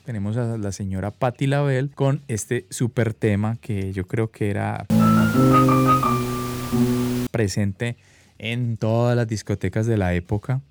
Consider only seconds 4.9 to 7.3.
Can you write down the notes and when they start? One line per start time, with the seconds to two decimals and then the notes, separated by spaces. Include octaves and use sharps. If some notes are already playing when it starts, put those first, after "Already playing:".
Already playing: A2 E3
5.00 E6
5.17 F6
5.34 C3 D#3 E6
5.51 D#6
5.68 D6
5.86 D#6
6.03 B2 D6
6.72 B2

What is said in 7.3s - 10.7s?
presente en todas las discotecas de la época.